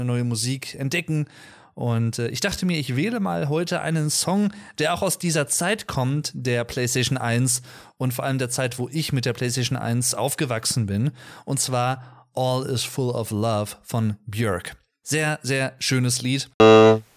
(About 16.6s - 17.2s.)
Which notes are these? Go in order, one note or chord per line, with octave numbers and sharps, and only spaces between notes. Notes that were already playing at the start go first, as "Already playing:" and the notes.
Already playing: A2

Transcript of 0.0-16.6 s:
neue Musik entdecken. Und äh, ich dachte mir, ich wähle mal heute einen Song, der auch aus dieser Zeit kommt, der PlayStation 1 und vor allem der Zeit, wo ich mit der PlayStation 1 aufgewachsen bin. Und zwar All is Full of Love von Björk. Sehr, sehr schönes Lied.